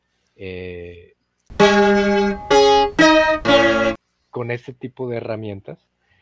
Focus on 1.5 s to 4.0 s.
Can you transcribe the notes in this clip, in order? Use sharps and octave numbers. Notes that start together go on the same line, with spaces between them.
G3
C#4 G#4
D#4 D#5
A2 C#4